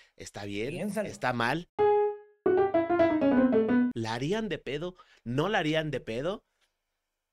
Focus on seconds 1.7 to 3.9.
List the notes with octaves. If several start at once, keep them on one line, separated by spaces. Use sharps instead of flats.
G#4
F#4
G4
E4
F4
E4
D#4
C#4
B3
C4
A3
B3